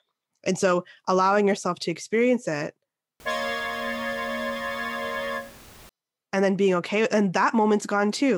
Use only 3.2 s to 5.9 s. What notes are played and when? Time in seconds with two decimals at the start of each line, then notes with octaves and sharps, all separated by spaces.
3.25 A#3 C#5 D#5 C6 G#6 A6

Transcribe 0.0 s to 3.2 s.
And so allowing yourself to experience it